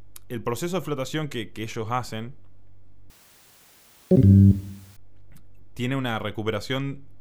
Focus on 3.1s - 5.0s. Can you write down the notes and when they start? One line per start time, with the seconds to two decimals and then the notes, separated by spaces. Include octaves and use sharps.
4.11 F#3
4.17 C3
4.23 G2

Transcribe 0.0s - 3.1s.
el proceso de flotación que, ellos hacen